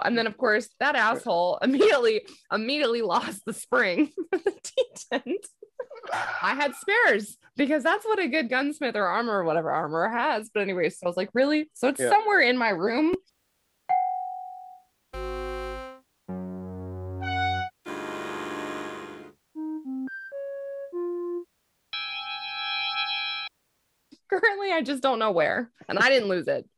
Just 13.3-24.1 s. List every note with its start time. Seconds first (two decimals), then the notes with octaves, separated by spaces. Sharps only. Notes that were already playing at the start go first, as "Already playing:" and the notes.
13.89 F#5 G5
15.14 G#1 C4 F#4
16.28 F#2
17.23 F#5
17.87 D2 G2 G#3 D#4 F4
19.55 D#4
19.85 C4
20.07 G6
20.32 C#5
20.92 F4
21.93 G5 G#5 E6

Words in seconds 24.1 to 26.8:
currently. I just don't know where. And I didn't lose it.